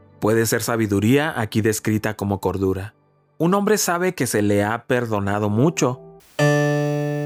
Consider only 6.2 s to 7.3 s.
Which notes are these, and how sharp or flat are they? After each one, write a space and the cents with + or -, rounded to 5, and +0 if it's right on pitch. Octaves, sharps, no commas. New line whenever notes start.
D3 +0 D5 +0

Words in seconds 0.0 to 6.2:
Puede ser sabiduría aquí descrita como cordura. Un hombre sabe que se le ha perdonado mucho,